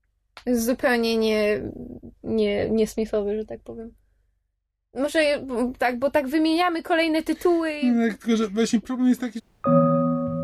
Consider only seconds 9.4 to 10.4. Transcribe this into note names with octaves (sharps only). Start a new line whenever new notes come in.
E3 B3 C#5 D#6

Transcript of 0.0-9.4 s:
Zupełnie nie, nie, nie Smithowy, że tak powiem. Może tak, bo tak wymieniamy kolejne tytuły i No, tak, tylko, że właśnie problem jest taki,